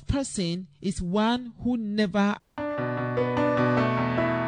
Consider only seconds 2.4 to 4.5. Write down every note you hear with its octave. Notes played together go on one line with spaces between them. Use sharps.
D4
B2
B2
B3
D4
B2
A3
E2
E4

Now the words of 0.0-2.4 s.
person is one who never